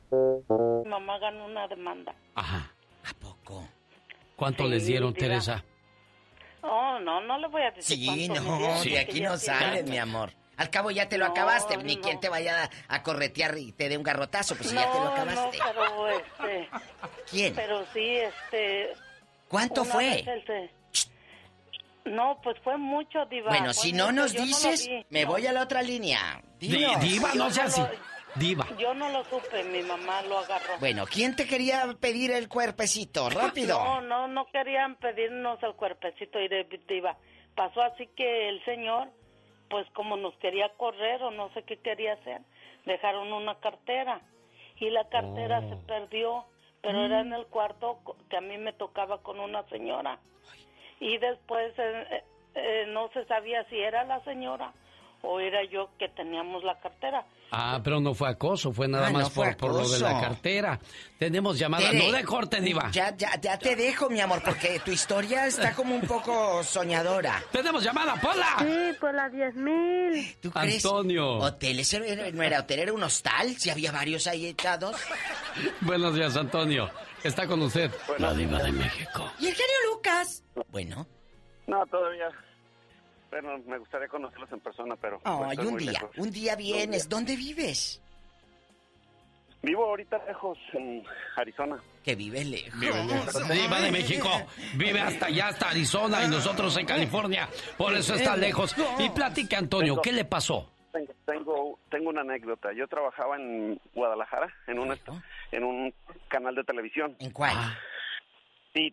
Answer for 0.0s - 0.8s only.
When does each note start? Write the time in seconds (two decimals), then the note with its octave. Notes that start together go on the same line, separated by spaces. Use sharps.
0.12 C3
0.50 A2
0.58 A#2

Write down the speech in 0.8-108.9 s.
mamá ganó una demanda. Ajá. ¿A poco? ¿Cuánto Sí, les dieron. Teresa? Oh, no, no le voy a decir Sí, no, dieron, de aquí no tiene sale, años. mi amor. Al cabo ya te lo No, acabaste, ni no. quien te vaya a, a corretear y te dé un garrotazo, pues si ya te lo No, acabaste. no, pero este... ¿Quién? Pero sí, este... ¿Cuánto una fue? se- No, pues fue mucho, diva. Bueno, si no nos dices, vi. me No. voy a la otra línea. Di- Dinos. diva, no sea así. Diva. Yo no lo supe, mi mamá lo agarró. Bueno, ¿quién te quería pedir el cuerpecito? Rápido. No, no, no querían pedirnos el cuerpecito diva. Pasó así que el señor, pues como nos quería correr o no sé qué quería hacer, dejaron una cartera y la cartera Oh. se perdió, pero era en el cuarto que a mí me tocaba con una señora. Y después eh, eh, eh, no se sabía si era la señora o era yo que teníamos la cartera. Ah, pero no fue acoso, fue nada Ah, no más fue por, por lo de la cartera. Tenemos llamada. Tere, No de corte, Diva. Ya, ya, ya te dejo, mi amor, porque tu historia está como un poco soñadora. Tenemos llamada, Pola. Sí, por la 10.000. ¿Tú crees? Antonio. Hotel, ese era- no era hotel, era un hostal, si había varios ahí echados. Buenos días, Antonio. Está con usted. La Diva de México. ¿Y el genio Lucas? Bueno. No, todavía. Bueno, me gustaría conocerlos en persona, pero... pues, Ay, estoy un día, lejos. un día vienes. ¿Dónde vives? Vivo ahorita lejos, en Arizona. Que vive lejos. Diva de México. Vive hasta allá, hasta Arizona y nosotros en California. Por eso está lejos. Y platica, Antonio, ¿qué le pasó? Tengo, tengo, tengo una anécdota. Yo trabajaba en Guadalajara, en un, en un canal de televisión. ¿En cuál? Y